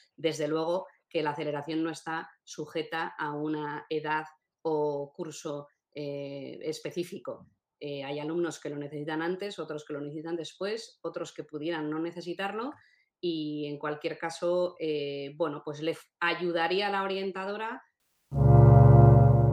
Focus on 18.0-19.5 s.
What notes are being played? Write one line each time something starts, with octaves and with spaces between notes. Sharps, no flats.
C#2 A#2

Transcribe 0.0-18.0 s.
Desde luego que la aceleración no está sujeta a una edad o curso eh, específico. Eh, hay alumnos que lo necesitan antes, otros que lo necesitan después, otros que pudieran no necesitarlo y en cualquier caso, eh, bueno, pues le ayudaría a la orientadora